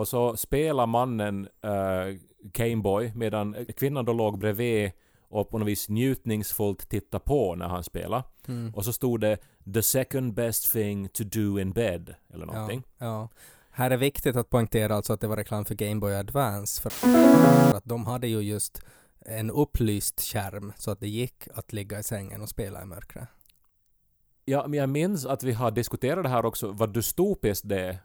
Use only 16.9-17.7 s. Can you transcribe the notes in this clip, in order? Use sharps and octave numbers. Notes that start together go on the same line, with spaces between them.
B3
E4
C#4
E3
C#3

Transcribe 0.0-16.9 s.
Och så spelar mannen uh, Gameboy medan kvinnan då låg bredvid och på något vis njutningsfullt tittade på när han spelade. Mm. Och så stod det “The second best thing to do in bed” eller någonting. Ja, ja. Här är viktigt att poängtera alltså att det var reklam för Game Boy Advance för